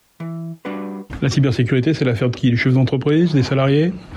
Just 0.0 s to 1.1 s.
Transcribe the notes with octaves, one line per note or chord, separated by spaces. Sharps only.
E3
G3 D4 F#4 B4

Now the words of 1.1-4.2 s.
La cybersécurité, c'est l'affaire de qui? Du chef d'entreprise, des salariés?